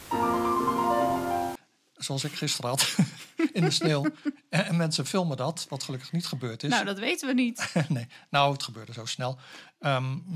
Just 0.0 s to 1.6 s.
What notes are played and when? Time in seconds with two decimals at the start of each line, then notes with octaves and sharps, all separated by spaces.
0.11 F2 F3 A#3 A#5
0.23 D6
0.33 C6
0.45 D6
0.56 C3 F3 A#3 C6
0.67 C6
0.78 A#5
0.84 F5
0.90 D5
1.00 F2 C3 F3 F5
1.16 F5
1.31 G5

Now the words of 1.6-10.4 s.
zoals ik gisteren had, in de sneeuw. en, en mensen filmen dat, wat gelukkig niet gebeurd is. Nou, dat weten we niet. nee, nou, het gebeurde zo snel. Ehm,